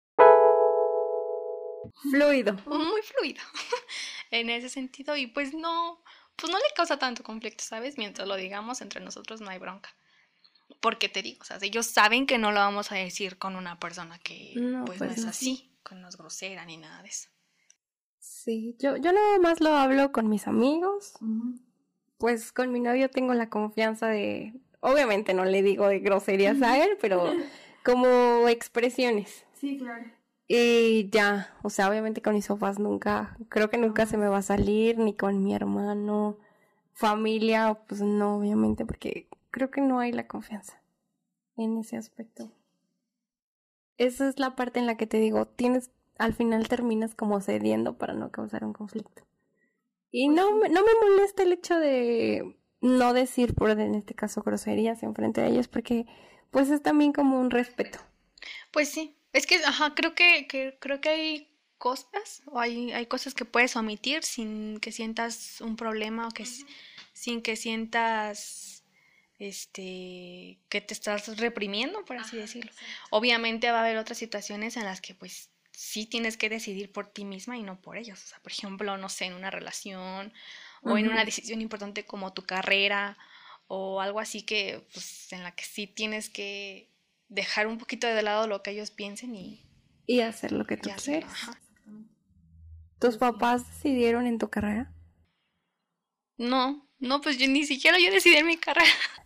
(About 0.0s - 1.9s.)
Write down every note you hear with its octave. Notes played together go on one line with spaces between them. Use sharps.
G#4 A4 B4 E5 G#5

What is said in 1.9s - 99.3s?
fluido. Muy fluido. en ese sentido. Y pues no, pues no le causa tanto conflicto, ¿sabes? Mientras lo digamos entre nosotros no hay bronca. Porque te digo, o sea, ellos saben que no lo vamos a decir con una persona que pues, no pues es así, con no es grosera ni nada de eso. Sí, yo, yo nada más lo hablo con mis amigos. Pues con mi novio tengo la confianza de, obviamente no le digo de groserías a él, pero como expresiones. Sí, claro. Y ya, o sea, obviamente con mis papás nunca, creo que nunca se me va a salir, ni con mi hermano, familia, pues no, obviamente, porque creo que no hay la confianza en ese aspecto. Esa es la parte en la que te digo, tienes, al final terminas como cediendo para no causar un conflicto. Y no, no me molesta el hecho de no decir, por en este caso, groserías en frente de ellos, porque pues es también como un respeto. Pues sí, es que, ajá, creo que, que creo que hay cosas o hay, hay cosas que puedes omitir sin que sientas un problema o que sin que sientas este que te estás reprimiendo, por así decirlo. Obviamente va a haber otras situaciones en las que pues sí tienes que decidir por ti misma y no por ellos. O sea, por ejemplo, no sé, en una relación o en una decisión importante como tu carrera o algo así que pues en la que sí tienes que dejar un poquito de lado lo que ellos piensen y, Y hacer lo que tú quieres. ¿Tus papás decidieron en tu carrera? No, no, pues yo ni siquiera yo decidí en mi carrera.